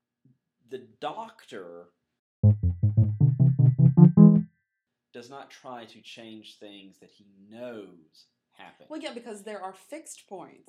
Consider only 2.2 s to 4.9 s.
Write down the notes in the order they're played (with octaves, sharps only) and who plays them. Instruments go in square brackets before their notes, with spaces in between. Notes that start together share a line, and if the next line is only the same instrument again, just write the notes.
[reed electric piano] G#2
F2
G#2
A2
G#2
B2 D3
C3 E3
B2 D3
C3 E3
D3 F3
E3 G#3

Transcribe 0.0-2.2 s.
the doctor